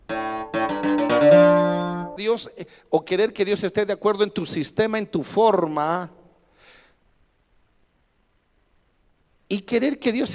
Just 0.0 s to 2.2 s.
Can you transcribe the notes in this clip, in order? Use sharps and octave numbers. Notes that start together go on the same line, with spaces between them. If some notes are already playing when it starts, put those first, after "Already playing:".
A2
A2
G2
G2
A2
A#2
D3
F3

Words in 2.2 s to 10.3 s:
Dios eh, o querer que Dios esté de acuerdo en tu sistema, en tu forma. Y querer que Dios